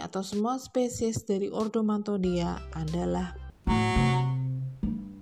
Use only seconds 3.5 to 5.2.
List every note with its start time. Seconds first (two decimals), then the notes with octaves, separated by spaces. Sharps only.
3.67 A2 F#3
3.96 C3
4.83 G2